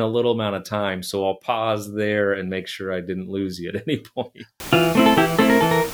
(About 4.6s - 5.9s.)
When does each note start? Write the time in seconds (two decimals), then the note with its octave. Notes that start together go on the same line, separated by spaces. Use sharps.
4.73 E3 F4
4.95 A3 C4 E4
5.06 A4
5.17 E3 E4 G4
5.39 A3 C4 E4 A4
5.50 A#4
5.61 E3 A4
5.71 A#4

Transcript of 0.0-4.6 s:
a little amount of time. So I'll pause there and make sure I didn't lose you at any point.